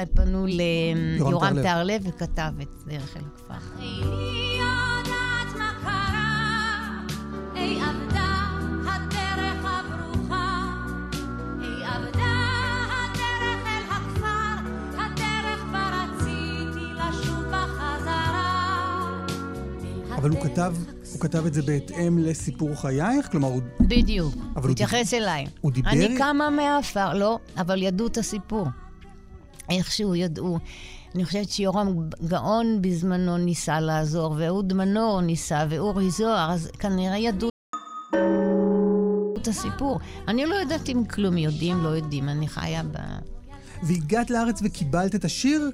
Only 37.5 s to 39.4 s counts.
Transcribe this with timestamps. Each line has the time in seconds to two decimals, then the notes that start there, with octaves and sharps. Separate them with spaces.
37.73 D#6
38.13 G3 E4 G#4 C#5 D#5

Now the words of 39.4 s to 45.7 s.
את הסיפור. אני לא יודעת אם כלום יודעים, לא יודעים, אני חיה ב... והגעת לארץ וקיבלת את השיר?